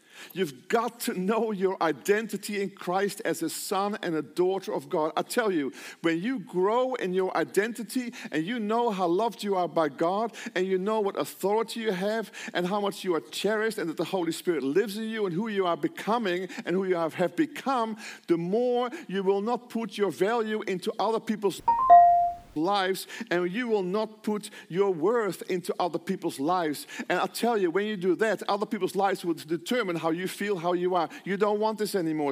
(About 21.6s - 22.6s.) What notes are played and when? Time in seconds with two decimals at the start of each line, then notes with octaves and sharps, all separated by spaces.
21.68 A#5
21.79 C6
21.90 F5